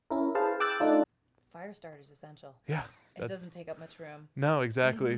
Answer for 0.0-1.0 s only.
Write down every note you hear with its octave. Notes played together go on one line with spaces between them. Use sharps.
C#4 E4 A#4
G#4 B4 C5 F5 A5
G5 D6 E6 F#6 A6
A3 D4 D#4 F4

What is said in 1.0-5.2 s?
Fire starter is essential. Yeah, It doesn't take up much room. No, exactly.